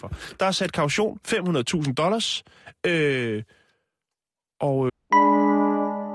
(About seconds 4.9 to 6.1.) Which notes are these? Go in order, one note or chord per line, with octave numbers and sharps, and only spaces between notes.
G#3 D4 B5